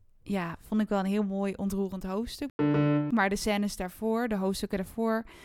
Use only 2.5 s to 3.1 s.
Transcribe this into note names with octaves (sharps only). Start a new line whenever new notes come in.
D3
D3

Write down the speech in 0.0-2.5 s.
ja, vond ik wel een heel mooi ontroerend hoofdstuk.